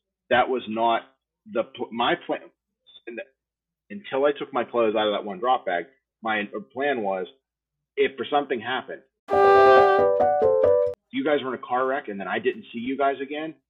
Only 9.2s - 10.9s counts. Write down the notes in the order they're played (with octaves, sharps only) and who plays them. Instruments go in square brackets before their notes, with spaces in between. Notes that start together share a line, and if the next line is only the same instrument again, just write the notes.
[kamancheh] G4 [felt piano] D5 F#5
[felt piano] B4 D5
C5 E5
C5 E5
D5 F#5
B4 D5
D5 F#5
A4 C5
B4 D5